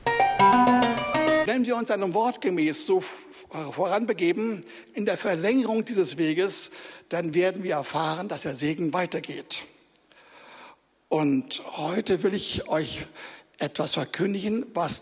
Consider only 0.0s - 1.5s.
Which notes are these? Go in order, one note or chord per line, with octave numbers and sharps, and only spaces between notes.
A#4
G5
G3
B3
B3
A#3
D5
D#4
D#4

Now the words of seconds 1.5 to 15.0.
wenn wir uns einem Wort gemäß so voranbegeben in der Verlängerung dieses Weges, dann werden wir erfahren, dass der Segen weitergeht. Und heute will ich euch etwas verkündigen, was